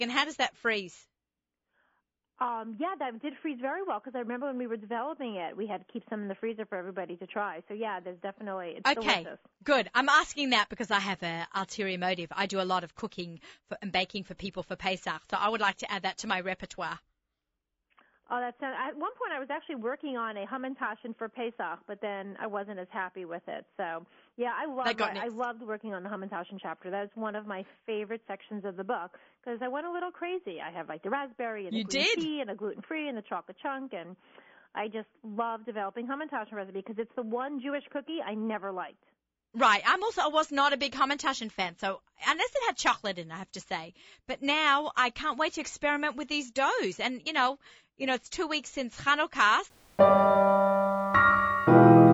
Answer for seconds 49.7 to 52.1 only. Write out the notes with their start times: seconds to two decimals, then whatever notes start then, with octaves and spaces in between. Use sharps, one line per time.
49.99 G3 D5 D#5
51.14 C#6 D6 E6 F6 A#6
51.67 B2 E3 G#3 F4 G4 B4